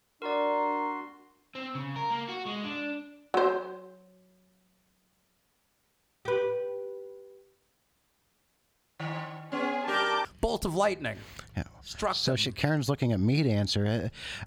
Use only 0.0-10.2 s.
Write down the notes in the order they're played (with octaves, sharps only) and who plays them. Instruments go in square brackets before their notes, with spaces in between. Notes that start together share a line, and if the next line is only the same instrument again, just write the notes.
[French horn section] D4 [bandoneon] F#4 C6 [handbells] A#4 D5 [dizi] A#5
[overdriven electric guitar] C4
C#3
A#4
A#3
F#4
G#3
D4
[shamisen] F#3 C5
[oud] G4 B4
[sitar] D#3
[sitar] B3 C#4 [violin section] G#4
[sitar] G2 G4 A#4 [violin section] A5 D6 G6